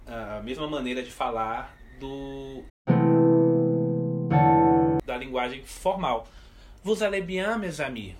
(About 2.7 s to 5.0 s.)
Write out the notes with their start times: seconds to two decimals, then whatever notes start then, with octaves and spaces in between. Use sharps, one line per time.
2.87 C3 E3 G#3 A3 B3 C4
4.30 E2 D3 C#5 F#5 A5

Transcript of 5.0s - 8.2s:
da linguagem formal. Vous allez bien, mes amis?